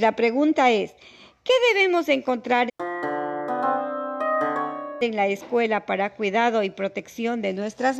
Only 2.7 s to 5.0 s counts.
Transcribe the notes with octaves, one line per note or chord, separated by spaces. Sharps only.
F3
D3
B3
C4
D#5
D3
C#5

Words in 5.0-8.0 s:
en la escuela para cuidado y protección de nuestras